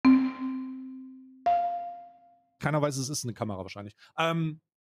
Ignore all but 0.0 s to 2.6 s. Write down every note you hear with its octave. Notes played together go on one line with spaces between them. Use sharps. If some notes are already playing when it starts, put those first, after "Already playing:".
C4
F5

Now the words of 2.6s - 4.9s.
Keiner weiß, es ist eine Kamera wahrscheinlich. Ähm,